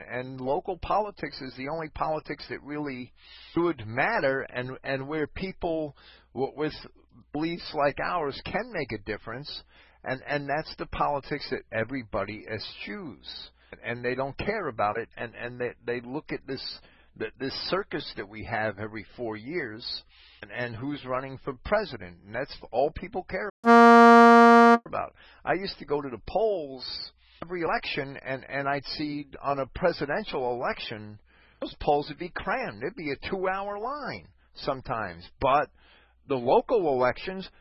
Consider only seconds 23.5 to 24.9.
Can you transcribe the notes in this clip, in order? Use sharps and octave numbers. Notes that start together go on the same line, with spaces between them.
A#3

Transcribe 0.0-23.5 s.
and local politics is the only politics that really should matter, and and where people with beliefs like ours can make a difference, and and that's the politics that everybody eschews. And they don't care about it. And and they they look at this this circus that we have every 4 years and and who's running for president. And that's all people care